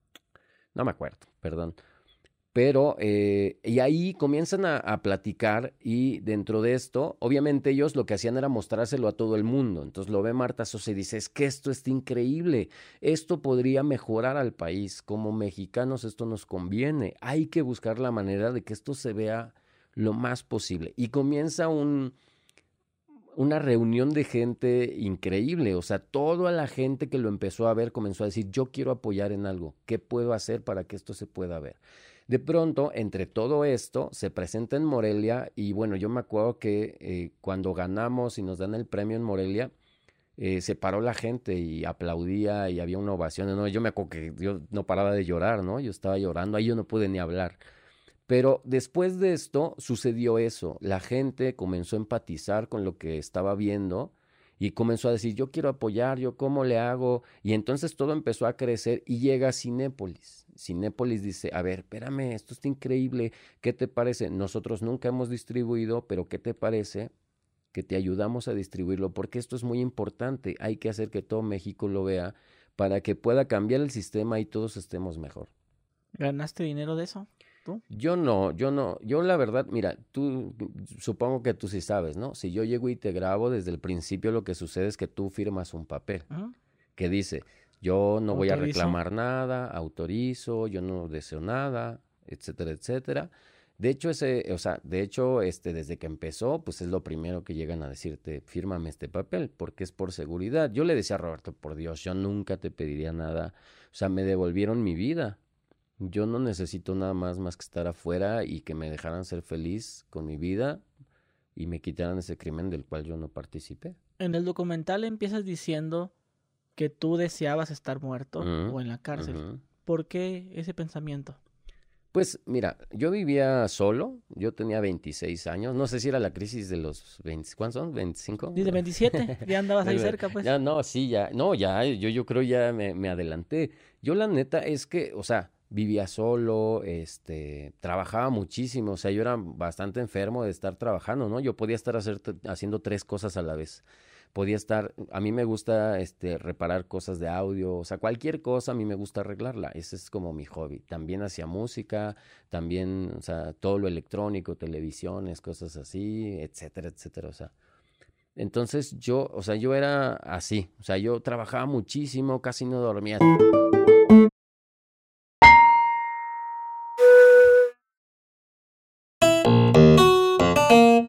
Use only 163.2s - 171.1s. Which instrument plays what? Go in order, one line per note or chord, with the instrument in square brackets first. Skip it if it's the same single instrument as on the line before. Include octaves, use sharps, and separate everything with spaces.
[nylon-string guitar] E3
A4
D5
G4
A4
A3
[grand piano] A#5 C7
[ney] B4
[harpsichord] E4
A#1
D#2
F#4
F2
D4
A#3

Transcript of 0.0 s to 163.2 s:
no me acuerdo, perdón. Pero, eh, y ahí comienzan a, platicar y dentro de esto, obviamente ellos lo que hacían era mostrárselo a todo el mundo. Entonces lo ve Marta Sosa y dice, es que esto está increíble, esto podría mejorar al país, como mexicanos esto nos conviene, hay que buscar la manera de que esto se vea lo más posible. Y comienza un, una reunión de gente increíble, o sea, toda la gente que lo empezó a ver comenzó a decir, yo quiero apoyar en algo, ¿qué puedo hacer para que esto se pueda ver? De pronto, entre todo esto, se presenta en Morelia y bueno, yo me acuerdo que eh, cuando ganamos y nos dan el premio en Morelia, eh, se paró la gente y aplaudía y había una ovación. ¿no? Yo me acuerdo que yo no paraba de llorar, ¿no? Yo estaba llorando, ahí yo no pude ni hablar. Pero después de esto sucedió eso. La gente comenzó a empatizar con lo que estaba viendo y comenzó a decir, yo quiero apoyar, yo cómo le hago. Y entonces todo empezó a crecer y llega a Cinépolis. Cinépolis dice, a ver, espérame, esto está increíble, ¿qué te parece? Nosotros nunca hemos distribuido, pero ¿qué te parece? que te ayudamos a distribuirlo, porque esto es muy importante, hay que hacer que todo México lo vea para que pueda cambiar el sistema y todos estemos mejor. ¿Ganaste dinero de eso? Yo no, yo no, yo la verdad, mira, tú supongo que tú sí sabes, ¿no? Si yo llego y te grabo desde el principio, lo que sucede es que tú firmas un papel que dice, yo no voy a reclamar nada, autorizo, yo no deseo nada, etcétera, etcétera. De hecho, ese, o sea, de hecho, este, desde que empezó, pues es lo primero que llegan a decirte, fírmame este papel, porque es por seguridad. Yo le decía a Roberto, por Dios, yo nunca te pediría nada. O sea, me devolvieron mi vida. Yo no necesito nada más más que estar afuera y que me dejaran ser feliz con mi vida y me quitaran ese crimen del cual yo no participé. En el documental empiezas diciendo que tú deseabas estar muerto o en la cárcel. ¿Por qué ese pensamiento? Pues mira, yo vivía solo, yo tenía 26 años, no sé si era la crisis de los 20, ¿cuántos son? ¿25? De 27, ya andabas ahí cerca, pues. Ya, no, sí, ya, no, ya, yo, yo creo ya me, me adelanté. Yo la neta es que, o sea, vivía solo, este, trabajaba muchísimo, o sea, yo era bastante enfermo de estar trabajando, ¿no? Yo podía estar haciendo tres cosas a la vez. Podía estar, a mí me gusta este, reparar cosas de audio, o sea, cualquier cosa a mí me gusta arreglarla, ese es como mi hobby. También hacía música, también, o sea, todo lo electrónico, televisiones, cosas así, etcétera, etcétera, o sea. Entonces yo, o sea, yo era así, o sea, yo trabajaba muchísimo, casi no dormía,